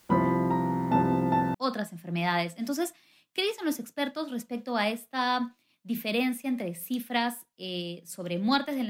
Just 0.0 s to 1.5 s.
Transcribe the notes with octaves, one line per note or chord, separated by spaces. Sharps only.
C2 C3 F3 B5
A#5
C2 C3 F3 A5
A5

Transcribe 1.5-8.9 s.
otras enfermedades. Entonces, ¿qué dicen los expertos respecto a esta diferencia entre cifras eh, sobre muertes en